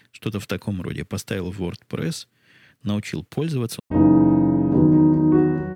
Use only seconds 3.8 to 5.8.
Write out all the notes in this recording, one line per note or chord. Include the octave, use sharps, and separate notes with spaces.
F#1 F#2 C#3 E3 D#4
E2 D#3 F#3 D#4
D#4
D#4
F#4
F#3